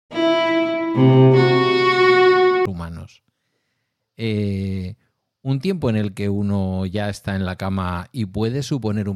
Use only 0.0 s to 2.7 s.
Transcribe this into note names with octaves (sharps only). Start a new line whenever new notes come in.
E4
C3
F#4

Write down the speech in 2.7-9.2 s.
humanos. Eh, un tiempo en el que uno ya está en la cama y puede suponer un